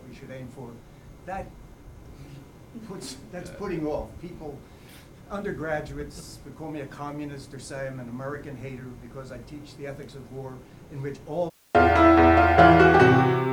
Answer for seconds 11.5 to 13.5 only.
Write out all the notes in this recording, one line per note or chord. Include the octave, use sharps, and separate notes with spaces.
E2 F4
E4
E2 E4
F4
E3 F4
F#4
G4
C3 F#4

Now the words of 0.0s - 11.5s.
we should aim for, that puts, that's putting off. People, undergraduates would call me a communist or say I'm an American hater because I teach the ethics of war in which all